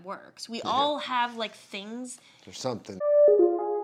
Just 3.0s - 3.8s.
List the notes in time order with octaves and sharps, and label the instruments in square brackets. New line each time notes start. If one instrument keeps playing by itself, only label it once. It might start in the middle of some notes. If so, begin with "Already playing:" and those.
Already playing: [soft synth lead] D5
G#4
F4
G#4